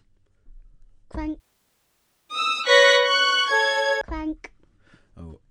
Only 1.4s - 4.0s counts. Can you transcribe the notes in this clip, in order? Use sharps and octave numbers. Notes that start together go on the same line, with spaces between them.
D#6 E6
B4 C#5 C#6 F#6 A#6 B6
C#6 F#6
A4 C#5 G#6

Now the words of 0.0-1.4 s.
Crank,